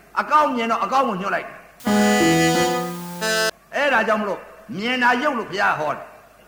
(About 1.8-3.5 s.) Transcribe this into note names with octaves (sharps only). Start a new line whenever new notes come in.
G#3 B3
E3
F3
A3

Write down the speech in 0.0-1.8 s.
အကောက်မြင်တော့အကောက်ကိုညှို့လိုက်တယ်